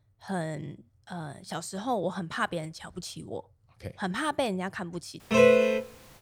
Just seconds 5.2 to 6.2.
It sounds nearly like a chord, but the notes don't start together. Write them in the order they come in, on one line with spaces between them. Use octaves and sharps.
A3 C5 B4